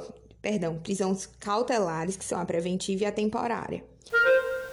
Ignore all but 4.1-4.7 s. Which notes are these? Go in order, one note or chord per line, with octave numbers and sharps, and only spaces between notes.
A#4
C5